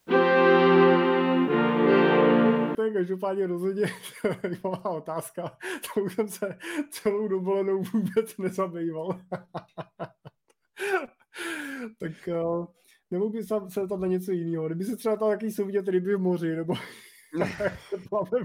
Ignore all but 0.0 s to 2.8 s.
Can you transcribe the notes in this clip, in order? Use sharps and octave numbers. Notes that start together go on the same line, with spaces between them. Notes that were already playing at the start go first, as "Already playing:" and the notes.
F3 C4 G4 C5
D3 F3 A#3 F4 A#4
G4 C5